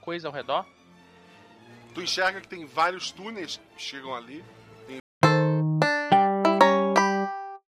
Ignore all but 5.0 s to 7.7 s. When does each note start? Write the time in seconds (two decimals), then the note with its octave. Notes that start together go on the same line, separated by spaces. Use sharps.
5.23 D#3 A4 C5
5.82 D4
6.12 G3 G5
6.45 E4
6.61 C#4 C#5 A#5
6.96 G4 B5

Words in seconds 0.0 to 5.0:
coisa ao redor? Tu enxerga que tem vários túneis que chegam ali, tem